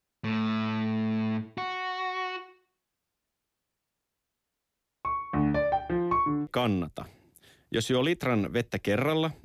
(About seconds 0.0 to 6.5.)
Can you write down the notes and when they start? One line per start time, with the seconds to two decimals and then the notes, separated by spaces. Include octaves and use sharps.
0.24 A2
1.58 F#4
5.05 C#6
5.33 D2
5.54 D5
5.72 G5
5.89 F3
6.11 C#6
6.26 D3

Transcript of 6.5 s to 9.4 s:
kannata. Jos juo litran vettä kerralla,